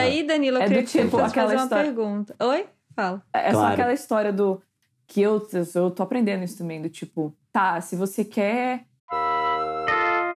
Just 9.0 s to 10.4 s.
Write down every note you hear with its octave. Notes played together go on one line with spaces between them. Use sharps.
D#2 F5 B5 E6
F4 A4 D#5